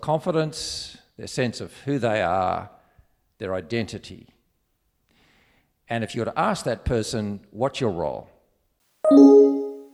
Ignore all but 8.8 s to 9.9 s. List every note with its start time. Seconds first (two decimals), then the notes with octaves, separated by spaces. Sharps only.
9.05 D#5
9.11 C#4
9.17 G#4